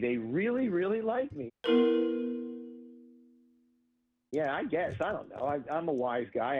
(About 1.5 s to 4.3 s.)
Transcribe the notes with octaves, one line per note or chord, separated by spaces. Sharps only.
B3 E4 A#4 B4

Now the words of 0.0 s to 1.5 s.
They really, really like me.